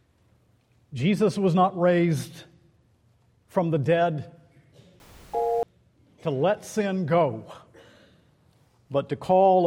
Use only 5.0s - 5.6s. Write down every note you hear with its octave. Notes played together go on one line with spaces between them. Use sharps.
A#4 F5 G#5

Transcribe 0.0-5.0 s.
Jesus was not raised from the dead